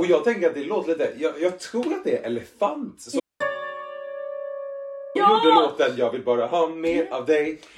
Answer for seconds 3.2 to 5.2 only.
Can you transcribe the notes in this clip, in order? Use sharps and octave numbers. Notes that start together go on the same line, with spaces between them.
C#5 D5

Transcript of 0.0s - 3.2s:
Och jag tänker att det låter lite, jag, jag tror att det är Elefant som